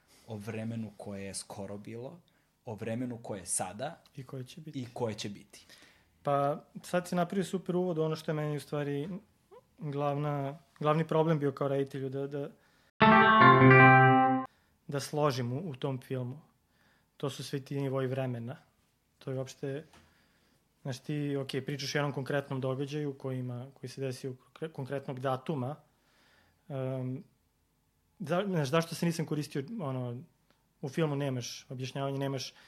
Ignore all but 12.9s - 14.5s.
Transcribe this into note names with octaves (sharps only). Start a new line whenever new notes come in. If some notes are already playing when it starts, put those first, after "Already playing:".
A3 A4
G4
A3
C3 F4
C3
G4
C4